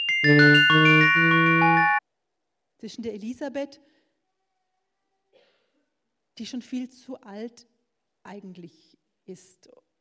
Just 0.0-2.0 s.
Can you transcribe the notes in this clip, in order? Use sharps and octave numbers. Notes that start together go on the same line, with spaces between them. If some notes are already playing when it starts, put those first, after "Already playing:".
Already playing: F7
C7
D3 A6
F#6
F7
D#3 C#6
D7
A#6
E3 F#6
C#6
D7
G#5
A6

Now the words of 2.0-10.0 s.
Zwischen der Elisabeth, die schon viel zu alt eigentlich ist,